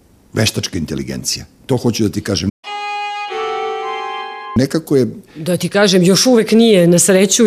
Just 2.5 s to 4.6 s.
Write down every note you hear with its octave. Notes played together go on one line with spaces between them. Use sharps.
G#4
F#4 G4 A4
G#5 C6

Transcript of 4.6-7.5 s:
Nekako je... Da ti kažem, još uvek nije na sreću.